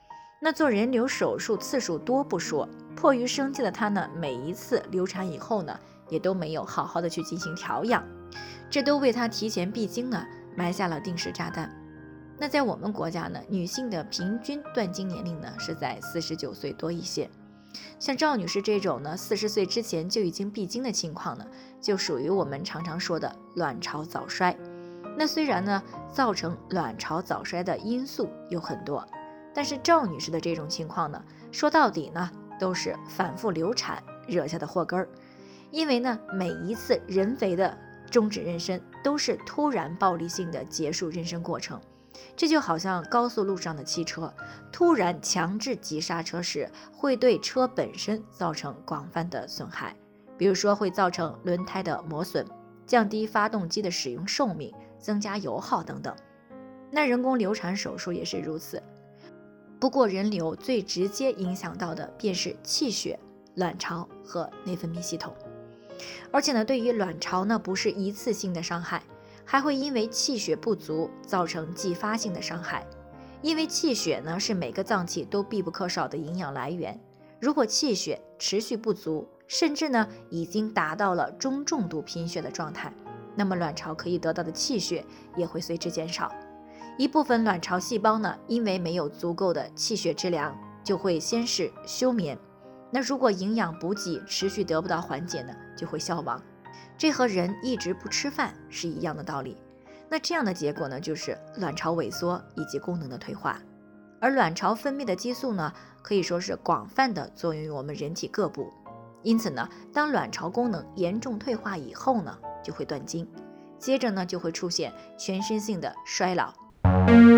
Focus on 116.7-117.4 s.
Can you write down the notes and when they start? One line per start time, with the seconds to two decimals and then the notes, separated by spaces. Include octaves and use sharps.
116.85 F#2
117.08 A#3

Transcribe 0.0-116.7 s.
那做人流手术次数多不说，迫于生计的她呢，每一次流产以后呢，也都没有好好的去进行调养，这都为她提前闭经呢埋下了定时炸弹。那在我们国家呢，女性的平均断经年龄呢是在四十九岁多一些。像赵女士这种呢，四十岁之前就已经闭经的情况呢，就属于我们常常说的卵巢早衰。那虽然呢，造成卵巢早衰的因素有很多，但是赵女士的这种情况呢，说到底呢，都是反复流产惹下的祸根儿。因为呢，每一次人为的终止妊娠，都是突然暴力性的结束妊娠过程。这就好像高速路上的汽车突然强制急刹车时，会对车本身造成广泛的损害，比如说会造成轮胎的磨损，降低发动机的使用寿命，增加油耗等等。那人工流产手术也是如此。不过人流最直接影响到的便是气血、卵巢和内分泌系统，而且呢，对于卵巢呢，不是一次性的伤害。还会因为气血不足造成继发性的伤害，因为气血呢是每个脏器都必不可少的营养来源。如果气血持续不足，甚至呢已经达到了中重度贫血的状态，那么卵巢可以得到的气血也会随之减少。一部分卵巢细胞呢，因为没有足够的气血之粮，就会先是休眠。那如果营养补给持续得不到缓解呢，就会消亡。这和人一直不吃饭是一样的道理。那这样的结果呢，就是卵巢萎缩以及功能的退化。而卵巢分泌的激素呢，可以说是广泛的作用于我们人体各部。因此呢，当卵巢功能严重退化以后呢，就会断经。接着呢，就会出现全身性的衰老，